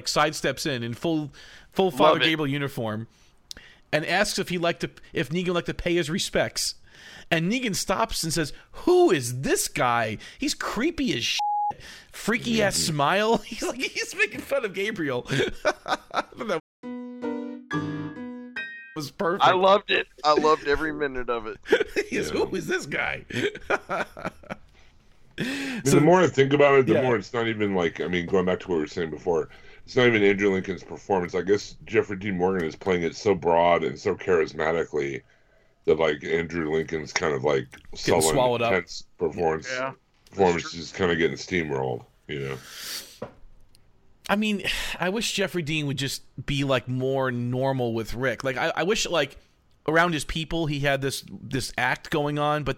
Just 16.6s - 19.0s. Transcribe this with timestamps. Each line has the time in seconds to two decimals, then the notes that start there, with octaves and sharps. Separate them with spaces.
16.83 B3
17.22 B3 D4 A#4
17.71 G#1 G2 D6 G#6
18.16 B3
18.56 G6 A#6 D#7